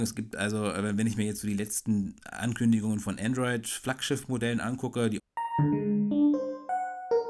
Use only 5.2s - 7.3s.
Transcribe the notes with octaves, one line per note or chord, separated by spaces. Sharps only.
A#5
D3
G#3
D4
C5
F#5
A#4